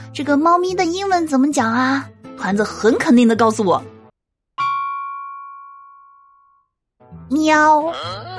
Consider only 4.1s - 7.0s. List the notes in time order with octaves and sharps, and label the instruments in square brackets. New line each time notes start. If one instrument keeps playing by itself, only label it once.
[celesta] C6 C#6 F6 D7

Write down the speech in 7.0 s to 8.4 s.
：“喵。”